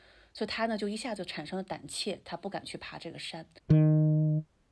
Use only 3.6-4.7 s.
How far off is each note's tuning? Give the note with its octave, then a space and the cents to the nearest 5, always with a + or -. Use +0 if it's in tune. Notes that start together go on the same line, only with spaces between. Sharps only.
D#3 -15